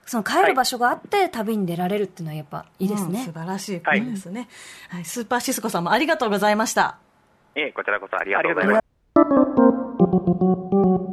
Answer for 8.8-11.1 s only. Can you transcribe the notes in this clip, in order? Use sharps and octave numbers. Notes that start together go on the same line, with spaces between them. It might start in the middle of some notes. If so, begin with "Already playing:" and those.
D4 E4
C#4
C4 D4
A#3 C4
F3 G3
F#3
F3
F#3
G3
F#3